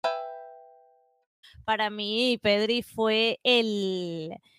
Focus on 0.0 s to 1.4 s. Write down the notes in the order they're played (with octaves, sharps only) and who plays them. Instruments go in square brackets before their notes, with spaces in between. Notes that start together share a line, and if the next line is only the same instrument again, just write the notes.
[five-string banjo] B4 E5 G5 G#5